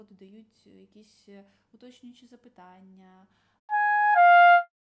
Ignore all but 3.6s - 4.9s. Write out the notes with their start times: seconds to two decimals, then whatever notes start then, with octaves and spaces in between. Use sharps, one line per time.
3.72 G#5
4.16 F5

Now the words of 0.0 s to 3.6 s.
додають якісь уточнюючі запитання,